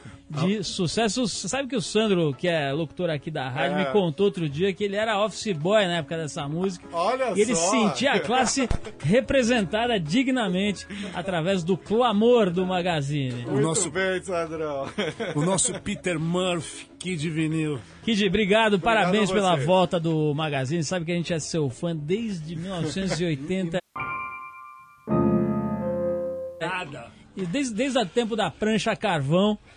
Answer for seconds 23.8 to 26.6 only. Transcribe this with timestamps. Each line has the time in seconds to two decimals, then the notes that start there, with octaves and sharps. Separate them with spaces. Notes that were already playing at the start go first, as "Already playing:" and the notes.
23.96 C6 D6 F6 D7
25.07 F2 C#3 G#3 A3 D#5 D#6
25.82 C5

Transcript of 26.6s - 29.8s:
Nada. E desde, desde o tempo da prancha a carvão,